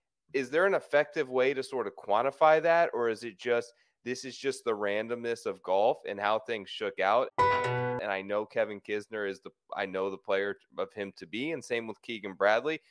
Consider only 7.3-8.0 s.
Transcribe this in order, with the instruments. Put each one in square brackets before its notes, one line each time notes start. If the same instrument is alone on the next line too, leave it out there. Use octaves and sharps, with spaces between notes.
[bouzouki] B3 [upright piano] B5
[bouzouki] B2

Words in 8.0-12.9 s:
And I know Kevin Kisner is the I know the player of him to be, and same with Keegan Bradley.